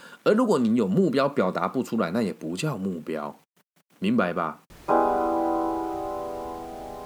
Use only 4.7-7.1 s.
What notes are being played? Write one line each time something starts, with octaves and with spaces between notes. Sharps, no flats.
G3 G#3 B3 E4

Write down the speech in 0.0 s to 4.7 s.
而如果你有目标表达不出来，那也不叫目标，明白吧？